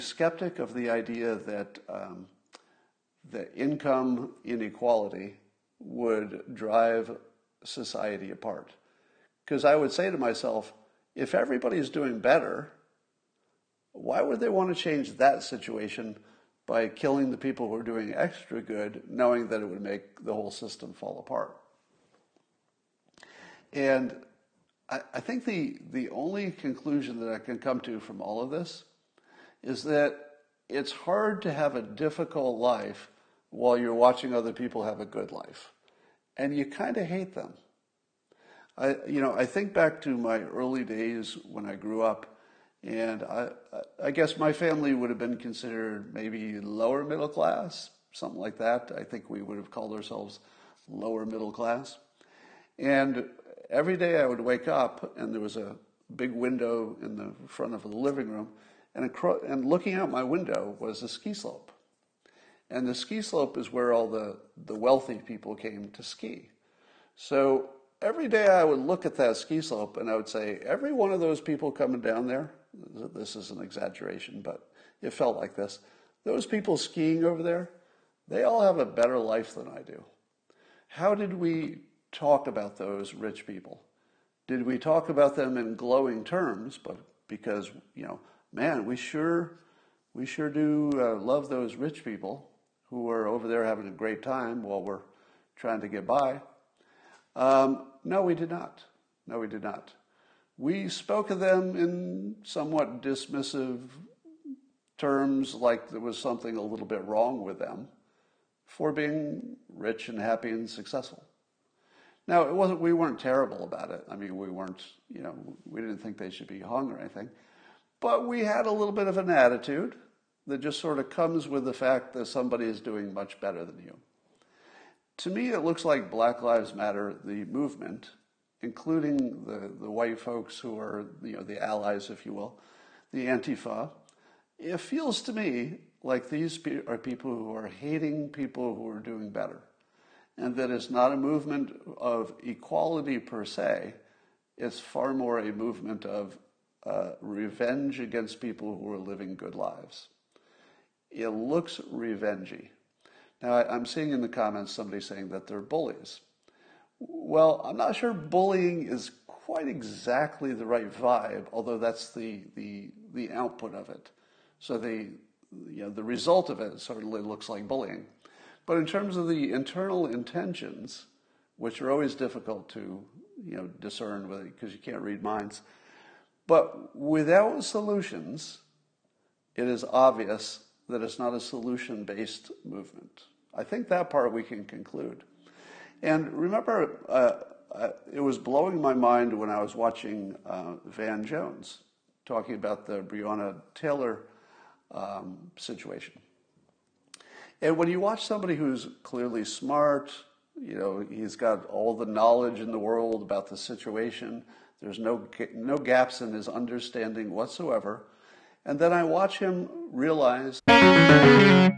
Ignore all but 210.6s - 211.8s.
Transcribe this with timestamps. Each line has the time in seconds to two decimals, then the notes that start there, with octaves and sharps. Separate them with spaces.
210.68 A#3 C#4
210.82 F#3
210.96 E3
211.09 D3
211.23 C#3 B3
211.36 G3
211.50 F#3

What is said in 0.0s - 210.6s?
skeptic of the idea that um, the income inequality would drive society apart. Because I would say to myself, if everybody's doing better, why would they want to change that situation by killing the people who are doing extra good, knowing that it would make the whole system fall apart? And I, I think the, the only conclusion that I can come to from all of this is that it's hard to have a difficult life while you're watching other people have a good life. And you kind of hate them. I, you know, I think back to my early days when I grew up, And I, I guess my family would have been considered maybe lower middle class, something like that. I think we would have called ourselves lower middle class. And every day I would wake up and there was a big window in the front of the living room, and, across, and looking out my window was a ski slope. And the ski slope is where all the, the wealthy people came to ski. So every day I would look at that ski slope and I would say, every one of those people coming down there, this is an exaggeration, but it felt like this. Those people skiing over there, they all have a better life than I do. How did we talk about those rich people? Did we talk about them in glowing terms? But because you know, man, we sure, we sure do uh, love those rich people who are over there having a great time while we're trying to get by. Um, no, we did not. No, we did not. We spoke of them in somewhat dismissive terms, like there was something a little bit wrong with them for being rich and happy and successful. Now, it wasn't, we weren't terrible about it. I mean, we weren't, you know, we didn't think they should be hung or anything. But we had a little bit of an attitude that just sort of comes with the fact that somebody is doing much better than you. To me, it looks like Black Lives Matter, the movement, including the, the white folks who are, you know, the allies, if you will, the Antifa, it feels to me like these are people who are hating people who are doing better. And that it's not a movement of equality per se, it's far more a movement of uh, revenge against people who are living good lives. It looks revengey. Now, I'm seeing in the comments somebody saying that they're bullies. Well, I'm not sure bullying is quite exactly the right vibe, although that's the, the, the output of it. So the, you know, the result of it certainly looks like bullying. But in terms of the internal intentions, which are always difficult to you know, discern because you can't read minds, but without solutions, it is obvious that it's not a solution based movement. I think that part we can conclude. And remember, uh, uh, it was blowing my mind when I was watching uh, Van Jones talking about the Breonna Taylor um, situation. And when you watch somebody who's clearly smart, you know, he's got all the knowledge in the world about the situation, there's no, no gaps in his understanding whatsoever. And then I watch him realize